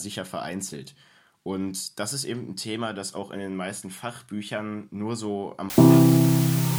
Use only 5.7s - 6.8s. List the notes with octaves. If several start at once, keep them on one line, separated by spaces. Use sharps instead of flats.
C3 E3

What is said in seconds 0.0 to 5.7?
sicher vereinzelt. Und das ist eben ein Thema, das auch in den meisten Fachbüchern nur so am